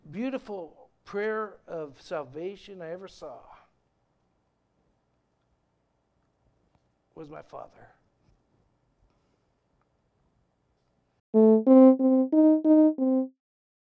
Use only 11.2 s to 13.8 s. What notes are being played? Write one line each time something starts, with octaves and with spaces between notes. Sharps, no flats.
A3
C4
C4
D#4
D#4
C4